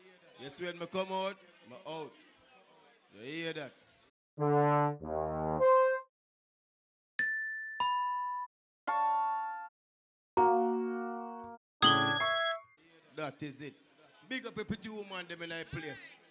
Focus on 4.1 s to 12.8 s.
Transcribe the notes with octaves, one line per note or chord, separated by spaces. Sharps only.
D3
D#2
C5
A6
B5
F5 A5 C#6
A#3 F#4 A#5
A2 C#3 D4 D#6 G#6 F#7 G7
E5 C#6 C7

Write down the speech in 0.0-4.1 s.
Yes, when me come out, me out. You hear that?